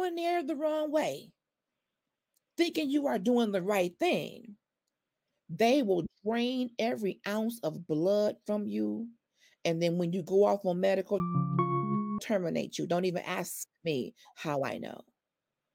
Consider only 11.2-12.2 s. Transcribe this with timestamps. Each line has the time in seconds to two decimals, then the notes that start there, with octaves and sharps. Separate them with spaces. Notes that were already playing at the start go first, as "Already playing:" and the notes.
Already playing: F3 D6
11.35 C#3
11.59 F4 C#6
11.83 G#3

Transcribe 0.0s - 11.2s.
in there the wrong way thinking you are doing the right thing they will drain every ounce of blood from you and then when you go off on medical